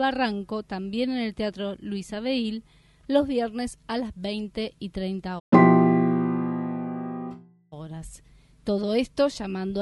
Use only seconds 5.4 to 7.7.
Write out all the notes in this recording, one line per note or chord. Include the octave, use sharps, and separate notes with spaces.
B2 F3 E4 G4 C6 B6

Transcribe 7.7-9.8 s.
horas. Todo esto llamando